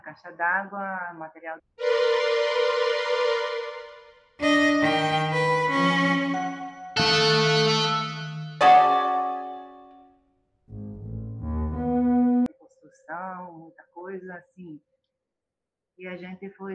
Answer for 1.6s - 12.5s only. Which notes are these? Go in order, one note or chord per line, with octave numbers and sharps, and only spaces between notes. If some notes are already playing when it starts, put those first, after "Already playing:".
A#4 B4 D5 C6
D4 D#5
D#3 G5
B4
F3 C#4
F#5
D#3 A3 A4 F5 F#6
C#4 F#4 G#4 D5
G#1
A1
D#2
B3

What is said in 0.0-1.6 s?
caixa d'água, material